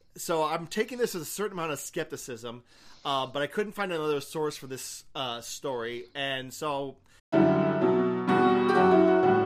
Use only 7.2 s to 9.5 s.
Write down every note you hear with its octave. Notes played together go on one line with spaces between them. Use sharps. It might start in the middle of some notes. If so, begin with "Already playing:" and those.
F#2 D3 G3 E4
B2 F#3
E2 B2 G3 F#4
G4
F#2 F#3 F#4
E4
F#4
A2 G3 F#4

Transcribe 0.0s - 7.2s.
so I'm taking this with a certain amount of skepticism. Uh, but I couldn't find another source for this uh, story, and so